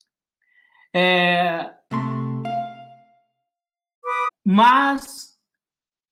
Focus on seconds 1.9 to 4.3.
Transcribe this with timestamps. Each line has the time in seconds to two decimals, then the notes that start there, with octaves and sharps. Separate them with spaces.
1.91 C3 A3 C6
2.45 F5
4.04 B4 D6 D#6